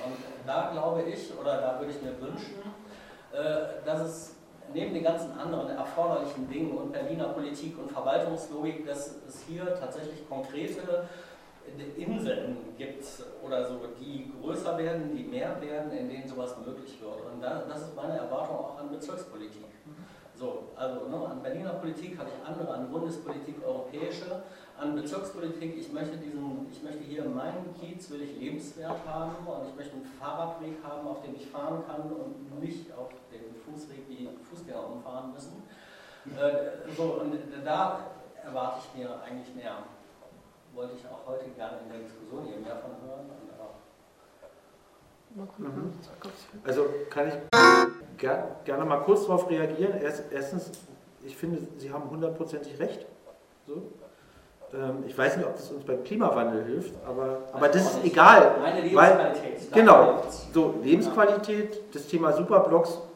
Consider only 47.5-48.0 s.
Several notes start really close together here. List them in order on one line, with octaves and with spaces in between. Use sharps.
A#3 C4 F4 F#4